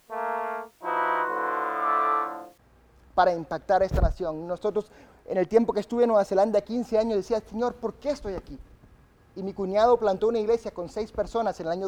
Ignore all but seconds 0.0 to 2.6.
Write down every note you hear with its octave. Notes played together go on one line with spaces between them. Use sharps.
A3 A#3
F3 D#4 E4 F#4 B4 C6
A2 D3 F3
A3 D6